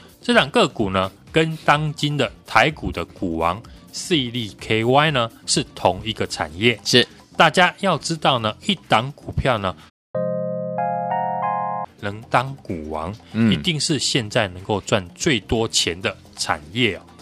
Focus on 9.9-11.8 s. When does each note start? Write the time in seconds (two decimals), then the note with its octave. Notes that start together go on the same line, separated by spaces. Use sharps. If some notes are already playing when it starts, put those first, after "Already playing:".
10.15 C3 F3 G#3 C5 D#5
10.78 F5 G#5
11.10 F#5 A#5
11.42 G#5 C6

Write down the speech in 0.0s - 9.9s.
这档个股呢跟当今的台股的股王 CDKY 呢是同一个产业。是，大家要知道呢，一档股票呢。